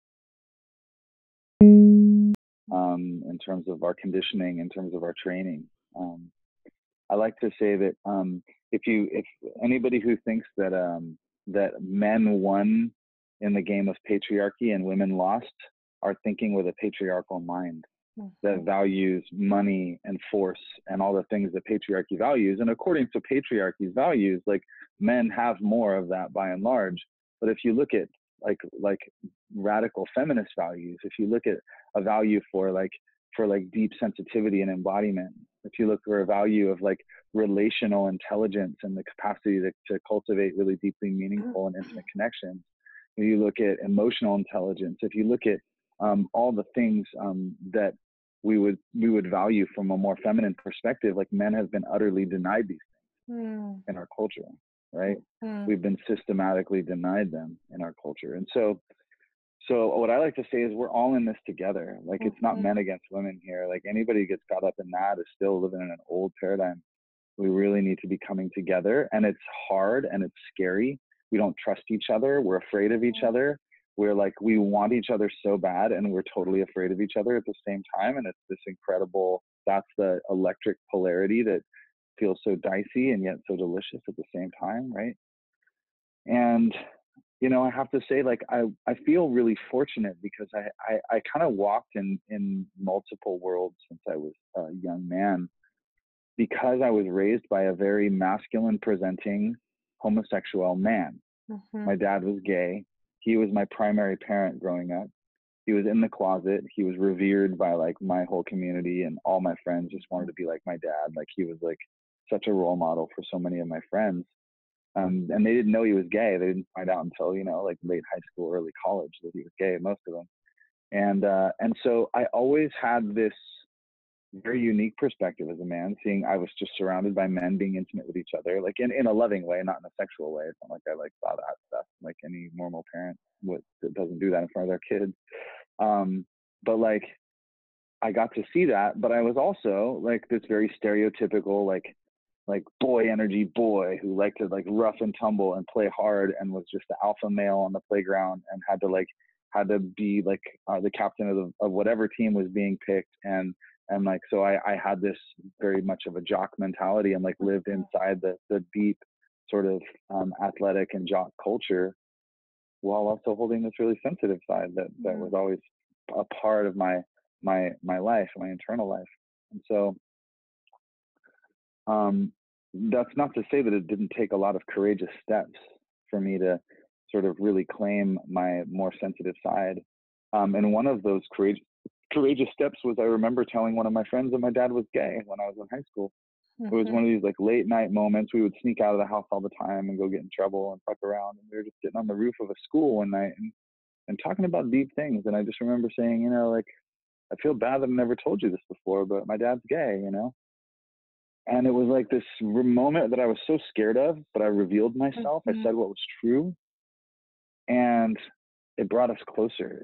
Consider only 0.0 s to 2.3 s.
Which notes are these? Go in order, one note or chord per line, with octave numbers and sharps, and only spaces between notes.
G#3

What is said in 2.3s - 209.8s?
um, in terms of our conditioning, in terms of our training. Um, I like to say that um, if you, if anybody who thinks that um, that men won in the game of patriarchy and women lost, are thinking with a patriarchal mind mm-hmm. that values money and force and all the things that patriarchy values. And according to patriarchy's values, like men have more of that by and large. But if you look at like like radical feminist values if you look at a value for like for like deep sensitivity and embodiment if you look for a value of like relational intelligence and the capacity to, to cultivate really deeply meaningful and intimate connections, if you look at emotional intelligence, if you look at um, all the things um, that we would we would value from a more feminine perspective, like men have been utterly denied these things mm. in our culture, right? Mm. We've been systematically denied them in our culture, and so so what I like to say is we're all in this together. Like it's not mm-hmm. men against women here. Like anybody gets caught up in that is still living in an old paradigm. We really need to be coming together and it's hard and it's scary. We don't trust each other. We're afraid of each mm-hmm. other. We're like we want each other so bad and we're totally afraid of each other at the same time and it's this incredible that's the electric polarity that feels so dicey and yet so delicious at the same time, right? And you know, I have to say, like, I, I feel really fortunate because I, I, I kind of walked in, in multiple worlds since I was a young man because I was raised by a very masculine presenting homosexual man. Mm-hmm. My dad was gay. He was my primary parent growing up. He was in the closet. He was revered by like my whole community and all my friends just wanted to be like my dad. Like he was like such a role model for so many of my friends um, and they didn't know he was gay. They didn't find out until you know like late high school, early college that he was gay. Most of them, and uh, and so I always had this very unique perspective as a man, seeing I was just surrounded by men being intimate with each other, like in, in a loving way, not in a sexual way. It's not like I like saw that stuff like any normal parent would doesn't do that in front of their kids. Um, but like I got to see that, but I was also like this very stereotypical like like boy energy boy who liked to like rough and tumble and play hard and was just the alpha male on the playground and had to like had to be like uh, the captain of, the, of whatever team was being picked. And and like so I, I had this very much of a jock mentality and like lived mm-hmm. inside the the deep sort of um, athletic and jock culture while also holding this really sensitive side that that was always a part of my my my life my internal life. And so um that's not to say that it didn't take a lot of courageous steps for me to sort of really claim my more sensitive side. Um, and one of those courageous courageous steps was I remember telling one of my friends that my dad was gay when I was in high school. Mm-hmm. It was one of these like late night moments. We would sneak out of the house all the time and go get in trouble and fuck around. And we were just sitting on the roof of a school one night and, and talking about deep things. And I just remember saying, you know, like, I feel bad that I never told you this before, but my dad's gay, you know? And it was like this moment that I was so scared of, but I revealed myself. Mm-hmm. I said what was true, and it brought us closer.